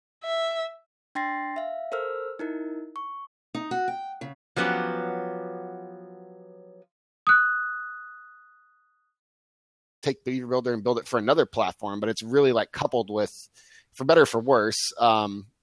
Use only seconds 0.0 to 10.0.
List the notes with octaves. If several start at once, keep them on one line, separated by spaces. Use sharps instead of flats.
E5
D4 G5 C6 A6 A#6 C7
E5 F5
A4 A#4 C5 E6 F6
D#4 E4 A#4
C#6
D#4
F#4
G5
C#3
F3 F#3 B3 C#4 G4
D#6 F#6